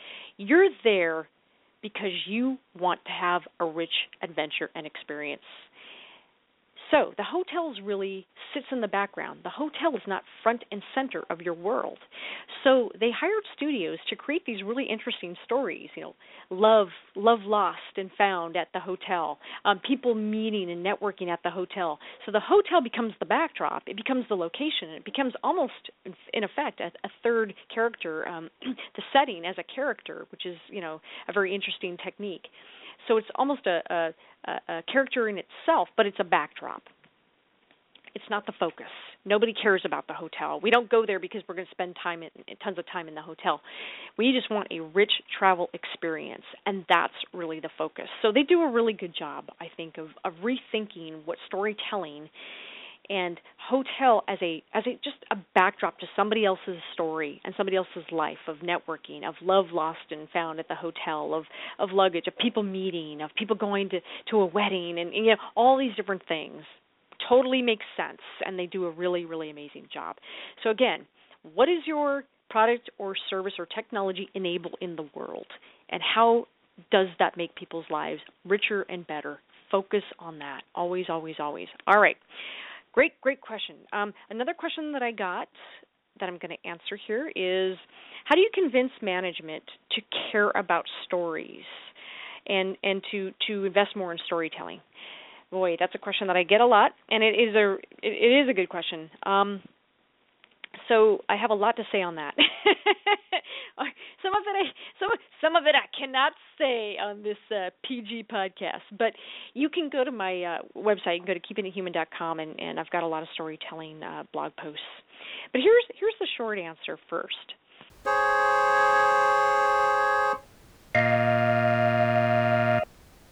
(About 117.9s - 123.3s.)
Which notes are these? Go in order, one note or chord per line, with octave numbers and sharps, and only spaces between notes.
G#4 C5 C#5
A#2 D#5 F5